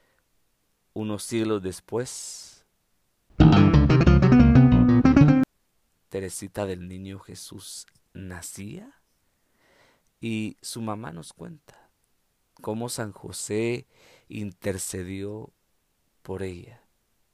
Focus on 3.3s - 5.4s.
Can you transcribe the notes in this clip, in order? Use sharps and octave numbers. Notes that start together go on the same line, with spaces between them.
A1 D#3
G2 D3 E3
C#2 D3
C3 D#3
E3
C#2 F3
C3 F#3
B3
C#2 A#3
C3 B3
A#1
A#2
D2 C4
D3 C#4
C4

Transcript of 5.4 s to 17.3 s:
Teresita del Niño Jesús nacía y su mamá nos cuenta cómo San José intercedió por ella